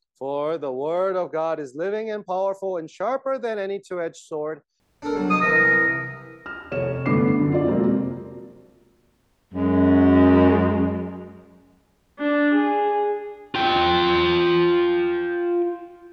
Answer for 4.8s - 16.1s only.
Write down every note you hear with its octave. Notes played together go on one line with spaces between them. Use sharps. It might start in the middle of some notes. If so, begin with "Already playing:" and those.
D4 A4 A#4
F#3 G3
C5 D#5 A5 D#6
C2 E3 A#4 E5
F6
F1 C#5 E7
G2 D3 A3 B3 D6 C7
F#2 D3
F4 D5
F2 C3 F#3 G#3 A#3 C4
F#2 G#3
D4
G#4
F4 G5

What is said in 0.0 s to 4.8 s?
For the word of God is living and powerful and sharper than any two edged sword,